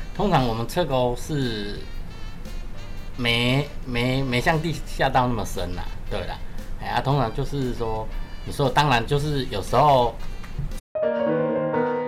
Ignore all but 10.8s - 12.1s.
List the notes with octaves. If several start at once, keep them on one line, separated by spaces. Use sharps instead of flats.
D#5
A#3 D5
C#5
D#3 B4
C5
D#3
C5
B3 A#4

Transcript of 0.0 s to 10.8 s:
通常我们侧沟是没没没像地下道那么深啦，对啦。哎呀，通常就是说，你说当然就是有时候